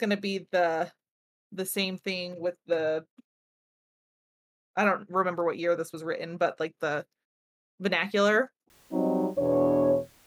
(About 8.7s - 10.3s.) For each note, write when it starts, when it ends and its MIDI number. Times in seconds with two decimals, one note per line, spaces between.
8.92 9.26 54
8.92 9.26 55
8.92 9.26 60
8.92 9.26 63
9.38 9.97 40
9.38 9.97 47
9.38 9.97 62
9.38 9.97 73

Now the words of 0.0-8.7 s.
going to be the the same thing with the. I don't remember what year this was written, but like the vernacular.